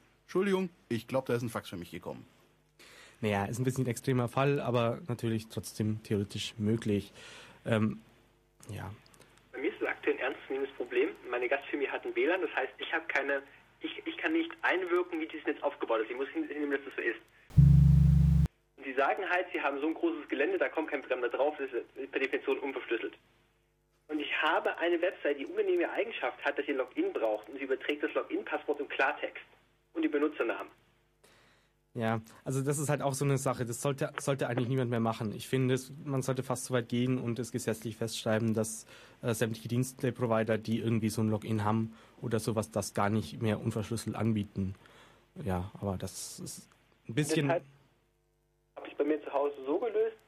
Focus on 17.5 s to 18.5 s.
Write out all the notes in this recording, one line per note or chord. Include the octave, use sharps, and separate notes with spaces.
C#2 C#3 E3